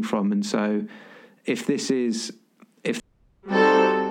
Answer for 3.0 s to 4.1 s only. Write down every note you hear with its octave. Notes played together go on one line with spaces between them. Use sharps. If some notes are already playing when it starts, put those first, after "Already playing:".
G3 C4 D#4 F#4 A4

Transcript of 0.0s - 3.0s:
from. And so if this is if